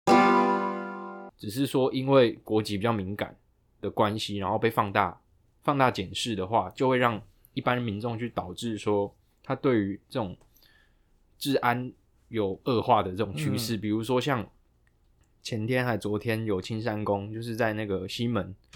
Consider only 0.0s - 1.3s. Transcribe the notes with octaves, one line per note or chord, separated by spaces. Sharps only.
G3 B3 F4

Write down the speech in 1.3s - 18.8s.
只是说因为国籍比较敏感的关系，然后被放大放大检视的话，就会让一般民众去导致说他对于这种治安有恶化的这种趋势，比如说像前天还昨天有青山宫，就是在那个西门